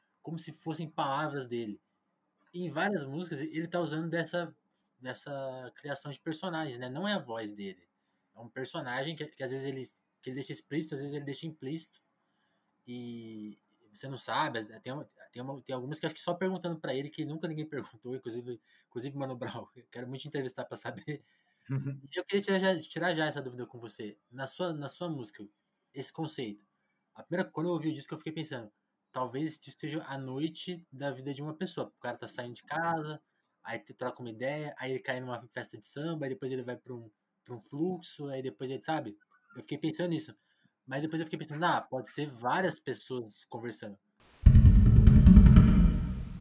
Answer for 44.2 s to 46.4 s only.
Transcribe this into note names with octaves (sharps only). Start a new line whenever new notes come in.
B2
A2
F#2
G#2
A2
C#3
C#3
D#3
F#3
D#3
C#3
D#3
E3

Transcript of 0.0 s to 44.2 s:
como se fossem palavras dele. Em várias músicas ele está usando dessa dessa criação de personagens, né? Não é a voz dele. É um personagem que, que às vezes ele que ele deixa explícito, às vezes ele deixa implícito e você não sabe, tem, tem, uma, tem algumas que acho que só perguntando para ele, que nunca ninguém perguntou, inclusive, inclusive Mano Brown, quero muito entrevistar para saber. Uhum. eu queria tirar já, tirar já essa dúvida com você. Na sua, na sua música, esse conceito. A primeira, quando eu ouvi o disco, eu fiquei pensando, talvez disco seja a noite da vida de uma pessoa. O cara tá saindo de casa, aí troca uma ideia, aí ele cai numa festa de samba, aí depois ele vai para um, pra um fluxo, aí depois ele, sabe? Eu fiquei pensando nisso. Mas depois eu fiquei pensando, ah, pode ser várias pessoas conversando.